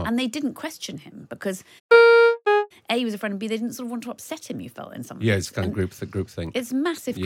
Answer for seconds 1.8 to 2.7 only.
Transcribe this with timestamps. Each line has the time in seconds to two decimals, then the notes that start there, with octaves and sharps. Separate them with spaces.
1.91 A#4
2.46 G#4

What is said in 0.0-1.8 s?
And they didn't question him because